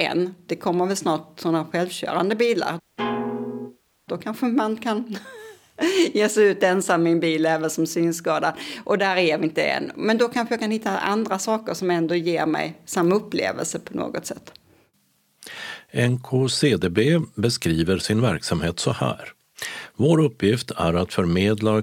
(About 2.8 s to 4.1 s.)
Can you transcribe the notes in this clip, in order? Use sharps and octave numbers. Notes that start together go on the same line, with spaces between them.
B2 A#3 G#4 B4 C6